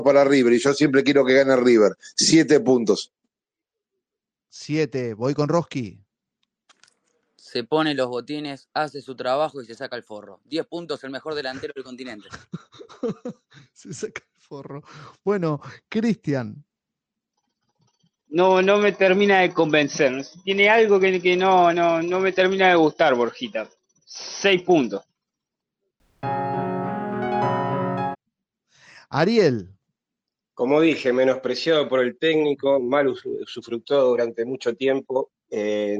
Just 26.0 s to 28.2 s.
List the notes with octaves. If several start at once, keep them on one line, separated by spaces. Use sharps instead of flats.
C#3 F#3 G#5
C#3 F#3
B2 G#3
B2 G#3
F#5
G#5
C#3 F#3 B5
C#3 F#3
G#5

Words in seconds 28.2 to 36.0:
Ariel. Como dije, menospreciado por el técnico, mal usu- usufructuado durante mucho tiempo. eh,